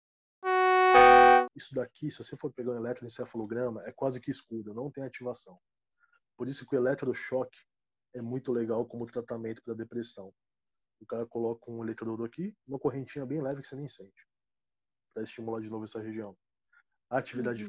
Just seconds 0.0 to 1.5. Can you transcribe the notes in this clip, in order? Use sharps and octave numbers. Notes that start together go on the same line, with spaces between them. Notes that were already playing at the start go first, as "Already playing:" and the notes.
F#4
B3 G5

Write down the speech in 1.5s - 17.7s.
Isso daqui, se você for pegar um eletroencefalograma, é quase que escuro, não tem ativação. Por isso que o eletrochoque é muito legal como tratamento para depressão. O cara coloca um eletrodo aqui, uma correntinha bem leve que você nem sente, para estimular de novo essa região. A atividade uhum.